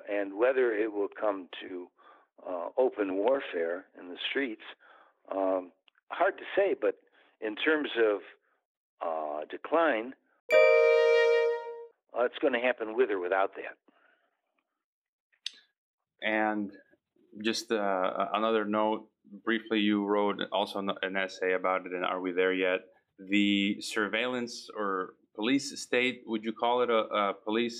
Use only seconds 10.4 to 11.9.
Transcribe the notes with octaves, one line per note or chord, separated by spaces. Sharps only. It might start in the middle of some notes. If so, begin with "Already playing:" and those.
A#4 C5 D#5 D7